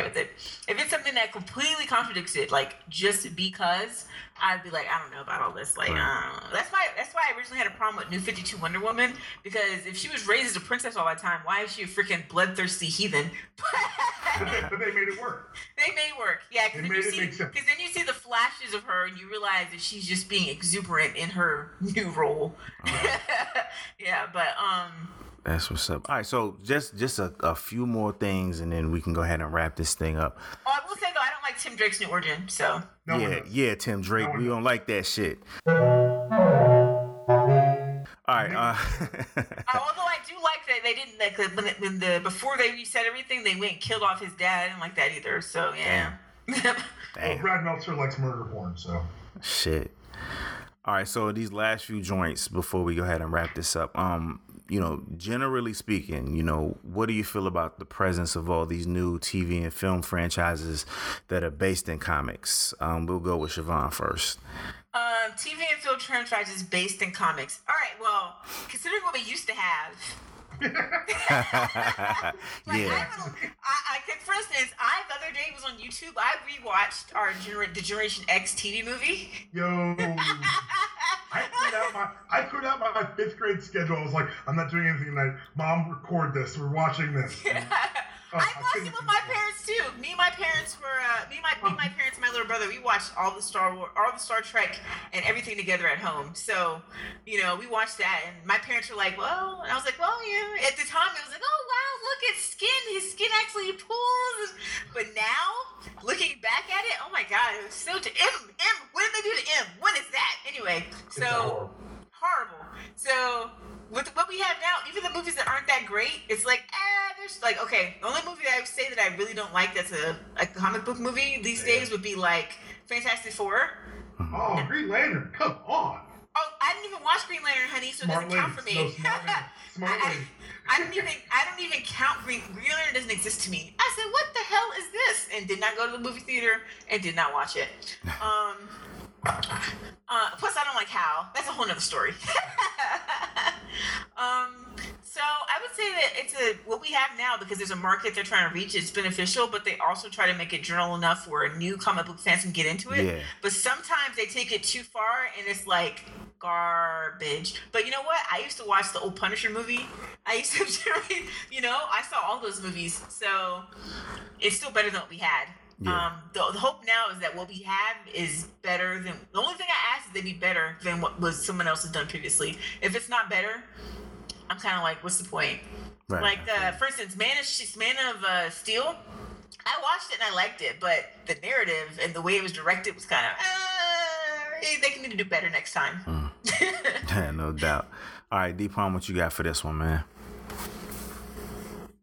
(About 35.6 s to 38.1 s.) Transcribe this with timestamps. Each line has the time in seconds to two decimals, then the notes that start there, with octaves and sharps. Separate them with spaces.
35.67 E3
35.79 B2
36.31 A3
36.38 F#3
36.45 E3
36.52 C#3
36.59 B2
37.29 B2
37.46 C#3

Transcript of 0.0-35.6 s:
Yeah. with it. If it's something that completely contradicts it, like just because, I'd be like, I don't know about all this. Like, Right. I don't know. That's why. That's why I originally had a problem with New Fifty Two Wonder Woman because if she was raised as a princess all the time, why is she a freaking bloodthirsty heathen? but they made it work They made it work, yeah. Because then, you see- make sense. 'cause then you see the flashes of her, and you realize that she's just being exuberant in her new role. yeah, but um, That's what's up. All right, so just just a, a few more things, and then we can go ahead and wrap this thing up. oh, I will say though, I don't like Tim Drake's new origin. So, no yeah, yeah, Tim Drake, No we don't like that shit.